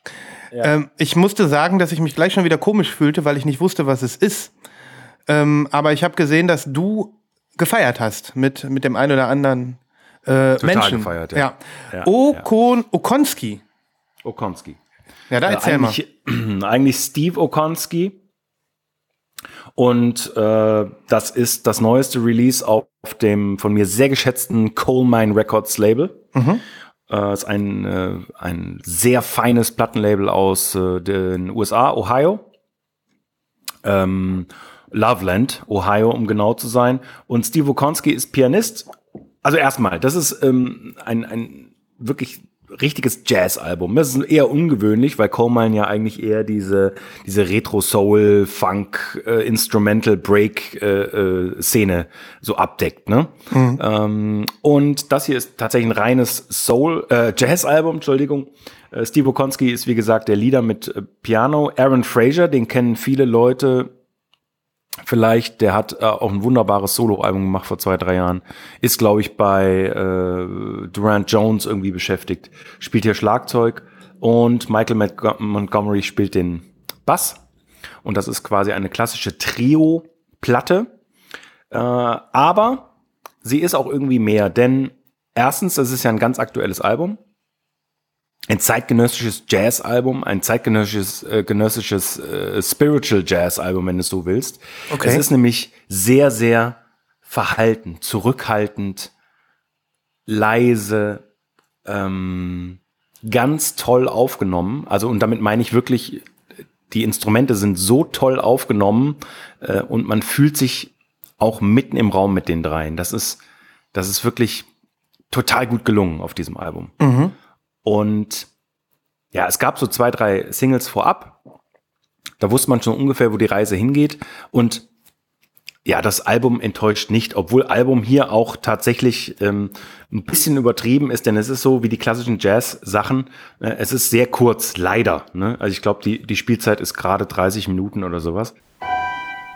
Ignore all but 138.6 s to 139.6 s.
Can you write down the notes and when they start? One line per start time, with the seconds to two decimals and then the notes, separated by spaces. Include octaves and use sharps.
138.82 F#5 G5 B5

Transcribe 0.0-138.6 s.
Ähm, ich musste sagen, dass ich mich gleich schon wieder komisch fühlte, weil ich nicht wusste, was es ist. Ähm, aber ich habe gesehen, dass du gefeiert hast mit, mit dem einen oder anderen äh, Menschen. gefeiert, ja. ja. Ja, Okon, Okonski. Okonski. Ja, da Äh, erzähl mal. eigentlich, eigentlich Steve Okonski. Und äh, das ist das neueste Release auf dem von mir sehr geschätzten Coal Mine Records Label. Äh, ist ein, äh, ein sehr feines Plattenlabel aus äh, den USA, Ohio. Ähm, Loveland, Ohio, um genau zu sein. Und Steve Okonski ist Pianist. Also erstmal, das ist ähm, ein, ein wirklich richtiges Jazz-Album. Das ist eher ungewöhnlich, weil Coleman ja eigentlich eher diese, diese Retro-Soul, Funk, äh, Instrumental Break äh, äh, Szene so abdeckt. Ne? Ähm, und das hier ist tatsächlich ein reines Soul, äh, Jazz-Album, Entschuldigung. Äh, Steve Okonski ist, wie gesagt, der Leader mit äh, Piano. Aaron Fraser, den kennen viele Leute vielleicht, der hat äh, auch ein wunderbares Soloalbum gemacht vor zwei, drei Jahren. Ist, glaube ich, bei äh, Durant Jones irgendwie beschäftigt. Spielt hier Schlagzeug und Michael Montg- Montgomery spielt den Bass. Und das ist quasi eine klassische Trio-Platte. Äh, aber sie ist auch irgendwie mehr, denn erstens, das ist ja ein ganz aktuelles Album ein zeitgenössisches Jazz-Album, ein zeitgenössisches äh, genössisches, äh, Spiritual Jazz-Album, wenn du es so willst. Okay. Es ist nämlich sehr, sehr verhalten, zurückhaltend, leise, ähm, ganz toll aufgenommen. Also, und damit meine ich wirklich, die Instrumente sind so toll aufgenommen äh, und man fühlt sich auch mitten im Raum mit den dreien. Das ist, das ist wirklich total gut gelungen auf diesem Album. Und ja, es gab so zwei, drei Singles vorab. Da wusste man schon ungefähr, wo die Reise hingeht. Und ja, das Album enttäuscht nicht, obwohl Album hier auch tatsächlich ähm, ein bisschen übertrieben ist, denn es ist so wie die klassischen Jazz-Sachen. Äh, es ist sehr kurz, leider. Ne? Also ich glaube, die, die Spielzeit ist gerade 30 Minuten oder sowas.